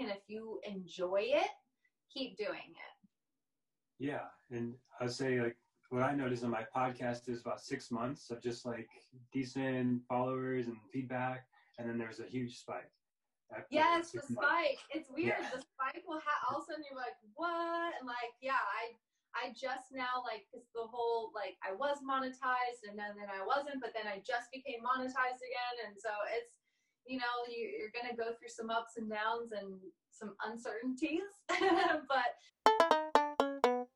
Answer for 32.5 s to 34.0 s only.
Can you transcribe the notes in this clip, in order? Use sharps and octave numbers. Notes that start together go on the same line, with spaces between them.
A4
E4
D#4
D4
C#4
B3